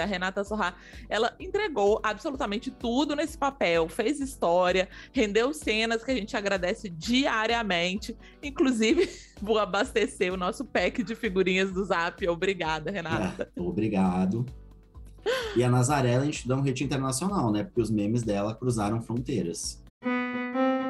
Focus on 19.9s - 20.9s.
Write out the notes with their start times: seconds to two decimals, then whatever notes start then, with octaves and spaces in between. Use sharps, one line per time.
20.04 B3
20.53 C4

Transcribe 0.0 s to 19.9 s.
A Renata Sorra, ela entregou absolutamente tudo nesse papel, fez história, rendeu cenas que a gente agradece diariamente. Inclusive, vou abastecer o nosso pack de figurinhas do Zap. Obrigada, Renata. É, obrigado. E a Nazaré, a gente dá um hit internacional, né? Porque os memes dela cruzaram fronteiras.